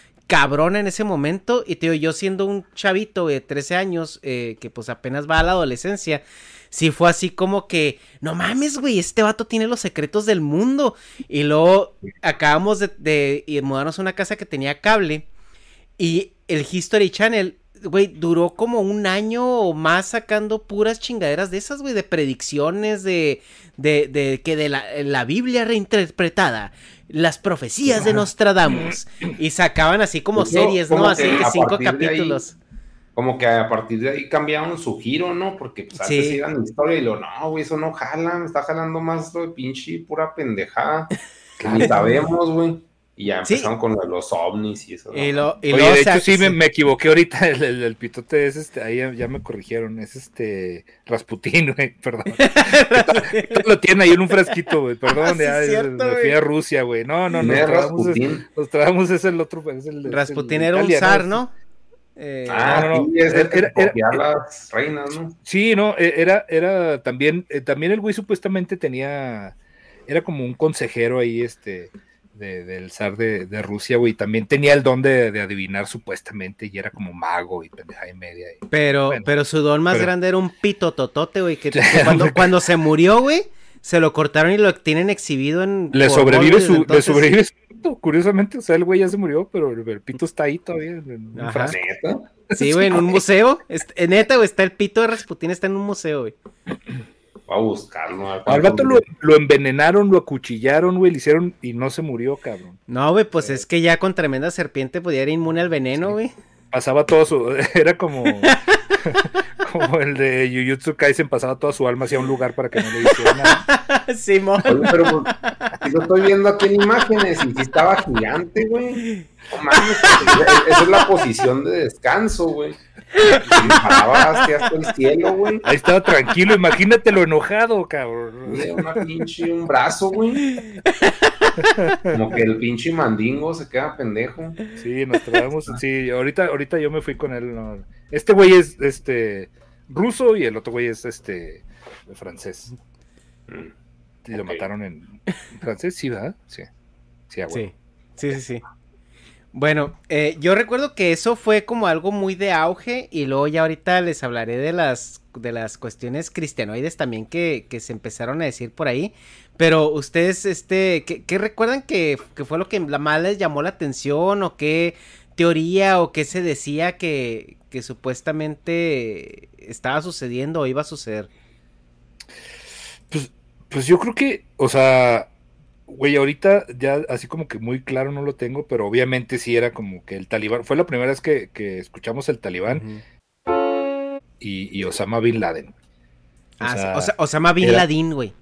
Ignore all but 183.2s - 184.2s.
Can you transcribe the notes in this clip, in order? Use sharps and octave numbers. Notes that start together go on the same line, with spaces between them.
C#4 F4 A4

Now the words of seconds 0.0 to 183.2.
cabrón en ese momento. Y te digo, yo siendo un chavito de 13 años, eh, que pues apenas va a la adolescencia, sí fue así como que, no mames, güey, este vato tiene los secretos del mundo. Y luego acabamos de, de mudarnos a una casa que tenía cable. Y el History Channel güey, duró como un año o más sacando puras chingaderas de esas, güey, de predicciones, de, de, de que de la, la Biblia reinterpretada, las profecías de Nostradamus, y sacaban así como series, ¿no? Así que cinco capítulos. como que a partir de ahí cambiaron su giro, ¿no? Porque pues, antes sí. iban la historia y lo, no, güey, eso no jala, me está jalando más lo de pinche pura pendejada. Ni sabemos, güey. Y ya empezaron con los ovnis y eso. Y lo, y Oye, de hecho, sí, me, equivoqué ahorita. El, pitote es este, ahí ya, me corrigieron. Es este Rasputín, güey, perdón. lo tiene ahí en un frasquito, güey. Perdón, sí, ya cierto, me fui a Rusia, güey. No, no, no. Nos trabamos es el otro. Es el, Rasputín era un zar, ¿no? Eh, ah, no, no, es era, era, era, las reinas, ¿no? Sí, no, e, era, era también, eh, también el güey supuestamente tenía, era como un consejero ahí, este, del zar de, Rusia, güey. También tenía el don de, adivinar supuestamente y era como mago y pendeja y media. pero, pero su don más grande era un pito totote, güey, que, cuando, cuando se murió, güey, se lo cortaron y lo tienen exhibido en... Le sobrevive su, le sobrevive su pito, curiosamente, o sea, el güey ya se murió, pero el, pito está ahí todavía en un Sí, güey, en un museo. En neta, güey, está el pito de Rasputín, está en un museo, güey a buscarlo. Al vato lo, envenenaron, lo acuchillaron, güey, le hicieron y no se murió, cabrón. No, güey, pues es que ya con tremenda serpiente podía ir inmune al veneno, güey. Pasaba todo su. Era como. como el de Jujutsu Kaisen, pasaba toda su alma hacia un lugar para que no le hiciera nada. Simón. pero pues, lo estoy viendo aquí en imágenes y si estaba gigante, güey. No mames, esa es la posición de descanso, güey. hasta el cielo, güey. Ahí estaba tranquilo, imagínate lo enojado, cabrón. Una pinche, un brazo, güey. Como que el pinche mandingo se queda pendejo. Sí, nos traemos, sí, ahorita, ahorita yo me fui con él. Este güey es este ruso y el otro güey es este francés. Mm, y lo mataron en, francés, sí, ¿verdad? Sí. Sí, sí, sí, sí. Bueno, eh, yo recuerdo que eso fue como algo muy de auge y luego ya ahorita les hablaré de las de las cuestiones cristianoides también que, que se empezaron a decir por ahí. Pero ustedes, este, ¿qué, recuerdan que, fue lo que más les llamó la atención o qué teoría o qué se decía que, que supuestamente estaba sucediendo o iba a suceder? Pues, pues yo creo que, o sea, Güey, ahorita ya así como que muy claro no lo tengo, pero obviamente sí era como que el talibán. Fue la primera vez que, escuchamos el talibán